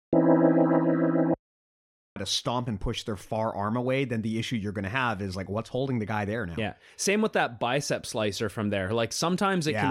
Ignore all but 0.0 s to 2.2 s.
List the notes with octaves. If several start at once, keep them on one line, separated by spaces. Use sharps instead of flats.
E3 C4 C#4 D#4 E4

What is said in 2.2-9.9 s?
to stomp and push their far arm away, then the issue you're going to have is like what's holding the guy there now. Yeah. Same with that bicep slicer from there. Like sometimes it Yeah.